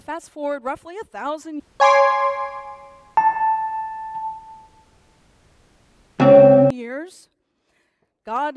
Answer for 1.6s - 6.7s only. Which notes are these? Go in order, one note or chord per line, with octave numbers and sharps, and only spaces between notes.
C#5 G#5 C6 D6
A5
C#2 C4 C#4 C#5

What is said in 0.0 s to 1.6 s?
fast forward roughly a thousand